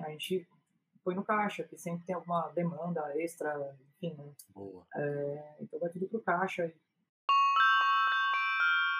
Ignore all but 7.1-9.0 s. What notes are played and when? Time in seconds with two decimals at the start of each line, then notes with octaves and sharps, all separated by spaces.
7.29 C#6 F7
7.56 E6 G6
7.81 C#6
8.07 E6 G6
8.34 C#6 D7
8.60 F6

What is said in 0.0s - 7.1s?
A gente põe no caixa, que sempre tem alguma demanda extra, enfim. Né? Boa. É, então vai tudo pro caixa.